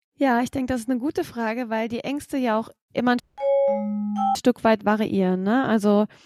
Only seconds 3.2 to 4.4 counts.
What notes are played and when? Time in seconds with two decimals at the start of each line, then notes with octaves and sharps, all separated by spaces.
3.38 C#5 G#5
3.68 G#3
4.16 G5 G#5 E6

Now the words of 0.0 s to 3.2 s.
Ja, ich denke, das ist eine gute Frage, weil die Ängste ja auch immer ein